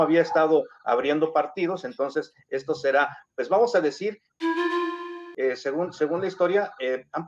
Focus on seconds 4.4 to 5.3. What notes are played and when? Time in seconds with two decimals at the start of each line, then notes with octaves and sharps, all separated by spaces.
4.41 E4
4.56 F4
4.70 F4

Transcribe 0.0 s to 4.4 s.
había estado abriendo partidos, entonces esto será, pues vamos a decir,